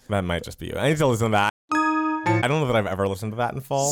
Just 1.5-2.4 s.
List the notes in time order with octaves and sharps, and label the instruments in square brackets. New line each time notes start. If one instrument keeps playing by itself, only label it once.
[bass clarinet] D#4 [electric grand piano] D#6 G#6
[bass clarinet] A2 [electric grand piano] F3 A5 C#7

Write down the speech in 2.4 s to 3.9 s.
I don't know that I've ever listened to that in full.